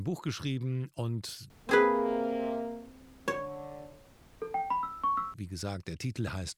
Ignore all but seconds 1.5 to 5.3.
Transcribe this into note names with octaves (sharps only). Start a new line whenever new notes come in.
C3 A#3 C4 G#4 B4
D3 C#5
A4
G5
B5
E6
C#6
E6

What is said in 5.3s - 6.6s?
wie gesagt, der Titel heißt